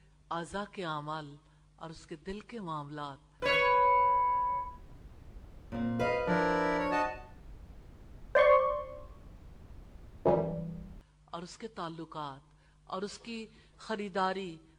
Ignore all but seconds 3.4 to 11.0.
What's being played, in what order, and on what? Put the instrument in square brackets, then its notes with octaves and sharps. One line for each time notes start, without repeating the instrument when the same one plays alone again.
[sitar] B4 C#5
[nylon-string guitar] A#2 C4
[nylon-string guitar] F#4 C5 D#5 [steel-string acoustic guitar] B4 [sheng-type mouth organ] F5
[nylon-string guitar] F3 [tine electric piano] D4 C5 [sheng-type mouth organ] E4 A#4 D5
[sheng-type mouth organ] C#5
F#4 D#5 A5
[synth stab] C5 D5 C6 C#6
F#2 E3 G3